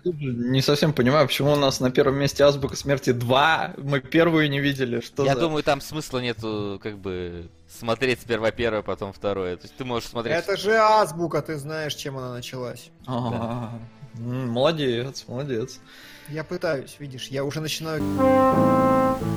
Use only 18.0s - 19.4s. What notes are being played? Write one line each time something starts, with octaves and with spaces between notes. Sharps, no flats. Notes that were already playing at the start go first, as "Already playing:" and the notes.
Already playing: G2 D3 G3
C4
A2 E3 G3 B3 C4 D#4
A2 E3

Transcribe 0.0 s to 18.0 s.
тут же не совсем понимаю, почему у нас на первом месте Азбука Смерти 2, мы первую не видели, что Я за... думаю, там смысла нету, как бы, смотреть сперва первое, потом второе. То есть ты можешь смотреть... Это же азбука, ты знаешь, чем она началась. А, Молодец, молодец. Я пытаюсь, видишь, я уже начинаю